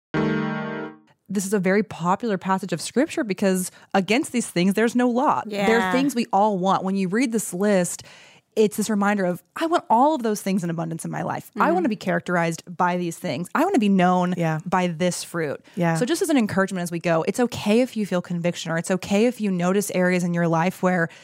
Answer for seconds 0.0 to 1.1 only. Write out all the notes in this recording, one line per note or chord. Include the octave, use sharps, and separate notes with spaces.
D#3 G3 A3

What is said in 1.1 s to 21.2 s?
this is a very popular passage of scripture because against these things, there's no law. There are things we all want. When you read this list, it's this reminder of I want all of those things in abundance in my life. I want to be characterized by these things. I want to be known Yeah. by this fruit. Yeah. So just as an encouragement as we go, it's okay if you feel conviction or it's okay if you notice areas in your life where